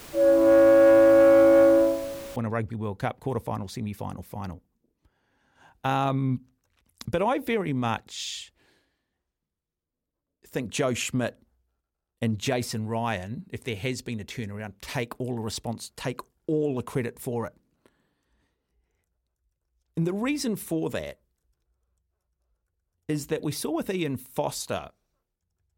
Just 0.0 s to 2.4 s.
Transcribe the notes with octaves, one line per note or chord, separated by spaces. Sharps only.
C#4 E4 C#5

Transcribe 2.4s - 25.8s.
win a Rugby World Cup quarterfinal, semi final, final. Um, but I very much think Joe Schmidt and Jason Ryan, if there has been a turnaround, take all the response, take all the credit for it. And the reason for that is that we saw with Ian Foster,